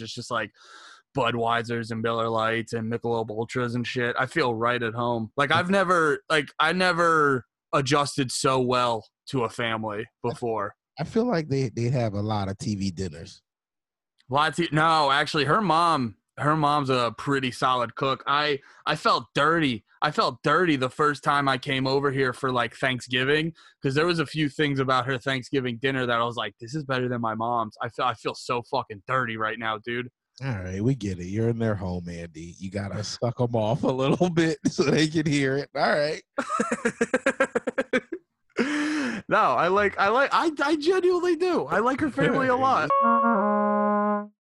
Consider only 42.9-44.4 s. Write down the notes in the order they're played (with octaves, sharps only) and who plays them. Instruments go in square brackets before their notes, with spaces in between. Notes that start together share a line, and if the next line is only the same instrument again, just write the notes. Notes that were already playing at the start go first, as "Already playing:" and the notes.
Already playing: [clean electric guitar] C#5
[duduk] A#3
A#3
G3
G#3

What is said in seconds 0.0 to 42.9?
it's just like Budweisers and Miller Lites and Michelob Ultras and shit. I feel right at home. Like I've never like I never adjusted so well to a family before. I feel like they they have a lot of TV dinners. Lots of, no, actually her mom her mom's a pretty solid cook. I I felt dirty. I felt dirty the first time I came over here for like Thanksgiving because there was a few things about her Thanksgiving dinner that I was like, this is better than my mom's. I feel I feel so fucking dirty right now, dude. All right, we get it. You're in their home, Andy. You gotta suck them off a little bit so they can hear it. All right. no, I like I like I I genuinely do. I like her family a lot.